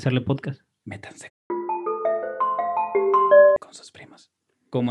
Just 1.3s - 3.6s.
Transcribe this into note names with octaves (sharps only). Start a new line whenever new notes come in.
F4
A5
A4
E5
C5
C6
F5
A5
G4
C6
D5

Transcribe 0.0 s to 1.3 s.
hacerle podcast. métanse